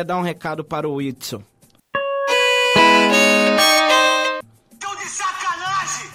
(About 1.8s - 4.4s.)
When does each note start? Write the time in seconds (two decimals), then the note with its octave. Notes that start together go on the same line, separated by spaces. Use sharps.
1.95 C#5
2.28 B4
2.76 G#3 B3 E4
3.11 D#4 C#5
3.58 D5 G5 C#6
3.89 C5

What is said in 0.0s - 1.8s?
dar um recado para o Whitson.